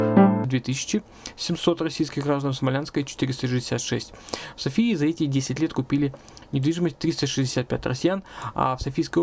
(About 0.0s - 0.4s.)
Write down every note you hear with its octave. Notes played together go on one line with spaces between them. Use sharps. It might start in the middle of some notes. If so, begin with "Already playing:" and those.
Already playing: A2 A3 D4 A4 C5
G3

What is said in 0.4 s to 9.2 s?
2700 российских граждан, в Смолянской 466. В Софии за эти 10 лет купили недвижимость 365 россиян, а в Софийской